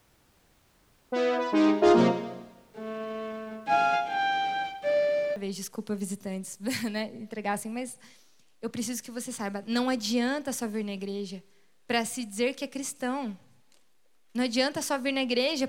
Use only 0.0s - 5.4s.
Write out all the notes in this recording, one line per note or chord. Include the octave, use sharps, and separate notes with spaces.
B3 E4
B4
G#3 D#4 G4
D#4 F4 G#4 D#5 F5
C3 F#3 A#3
A3
F5 G#5
G5
D5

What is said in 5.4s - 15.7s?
vez, desculpa visitantes, né, entregar assim, mas eu preciso que você saiba, não adianta só vir na igreja para se dizer que é cristão. Não adianta só vir na igreja